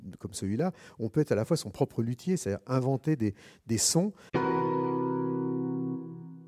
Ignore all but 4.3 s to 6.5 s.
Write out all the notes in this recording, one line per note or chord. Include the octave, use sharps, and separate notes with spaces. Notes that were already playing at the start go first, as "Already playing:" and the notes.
C3 E3 F#4 A#4 B4